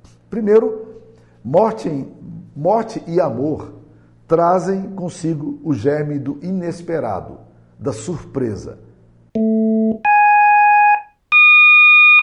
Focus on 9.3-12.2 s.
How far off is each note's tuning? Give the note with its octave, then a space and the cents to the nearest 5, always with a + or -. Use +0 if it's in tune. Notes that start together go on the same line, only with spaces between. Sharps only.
A3 +5
G#5 +0
D#6 -30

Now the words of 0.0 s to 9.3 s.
Primeiro, morte, morte e amor trazem consigo o germe do inesperado, da surpresa.